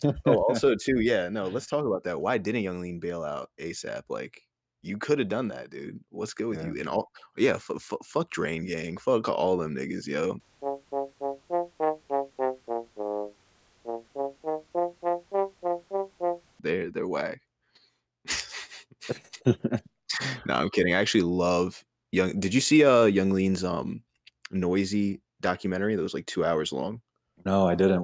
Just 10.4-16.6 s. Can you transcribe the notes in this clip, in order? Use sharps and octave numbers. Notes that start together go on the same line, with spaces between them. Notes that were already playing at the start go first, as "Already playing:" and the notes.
C#3
C#3
C#3
F3
D#3
C#3
C3
A#2
G#2
A#2
C#3
D#3
F3
F3
G3
F3
G3
F3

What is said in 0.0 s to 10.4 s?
Oh, also too, yeah, no, let's talk about that. Why didn't Yung Lean bail out ASAP? Like, you could have done that, dude. What's good with Yeah. you? And all, yeah, f- f- fuck Drain Gang, fuck all them niggas, yo.